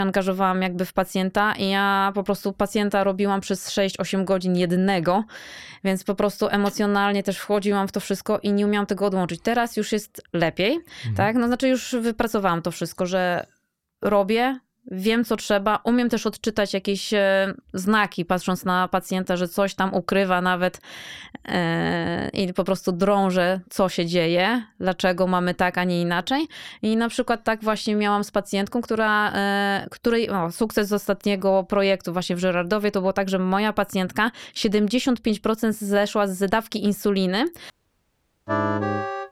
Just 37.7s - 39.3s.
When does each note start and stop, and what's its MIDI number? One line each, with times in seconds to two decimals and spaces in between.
38.49 38.98 44
38.49 38.77 62
38.49 38.77 64
38.49 38.77 74
38.81 39.23 67
38.81 39.23 73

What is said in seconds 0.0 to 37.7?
angażowałam jakby w pacjenta i ja po prostu pacjenta robiłam przez 6-8 godzin jednego, więc po prostu emocjonalnie też wchodziłam w to wszystko i nie umiałam tego odłączyć. Teraz już jest lepiej, tak? No znaczy już wypracowałam to wszystko, że robię, wiem co trzeba, umiem też odczytać jakieś e, znaki, patrząc na pacjenta, że coś tam ukrywa nawet e, i po prostu drążę, co się dzieje, dlaczego mamy tak, a nie inaczej. I na przykład tak właśnie miałam z pacjentką, która, e, której o, sukces z ostatniego projektu właśnie w Żerardowie to było tak, że moja pacjentka 75% zeszła z dawki insuliny,